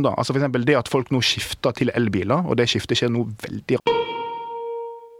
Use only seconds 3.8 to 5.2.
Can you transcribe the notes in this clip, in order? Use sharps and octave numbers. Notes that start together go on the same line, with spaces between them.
A#4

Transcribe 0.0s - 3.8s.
da. Altså for Det at folk nå skifter til elbiler, og det skiftet skjer nå veldig